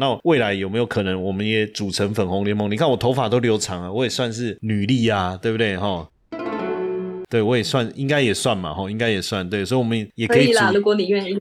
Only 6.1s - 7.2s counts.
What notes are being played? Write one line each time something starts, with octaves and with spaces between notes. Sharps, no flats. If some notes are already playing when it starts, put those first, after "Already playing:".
E4
F4
A3
A4
F#3